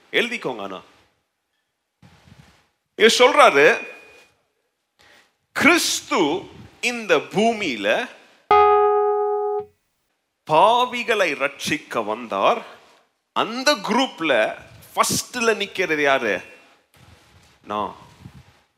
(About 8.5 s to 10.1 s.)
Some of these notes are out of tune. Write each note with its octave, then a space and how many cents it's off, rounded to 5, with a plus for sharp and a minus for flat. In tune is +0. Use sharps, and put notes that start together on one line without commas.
G#4 +0 F#5 +10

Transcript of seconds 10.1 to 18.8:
பாவிகளை ரட்சிக்க வந்தார். அந்த குரூப்ல ஃபர்ஸ்ட்ல நிக்கிறது யாரு? நான்.